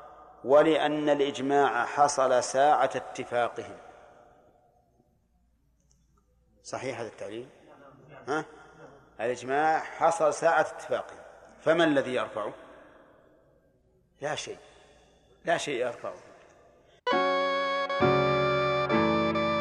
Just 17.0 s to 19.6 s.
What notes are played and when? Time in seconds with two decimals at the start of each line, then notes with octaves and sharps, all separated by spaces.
17.07 B4
17.11 F#3 C#4 F#4 C#5
17.89 C#5
18.00 D2 C#3 F#3 C#4 F#4 D5
18.89 F#2 E3 A3 E4 A4 D5
19.35 D5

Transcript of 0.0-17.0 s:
ولأن الإجماع حصل ساعة اتفاقهم. صحيح هذا التعليل؟ ها؟ الإجماع حصل ساعة اتفاقهم. فما الذي يرفعه لا شيء. لا شيء يرفعه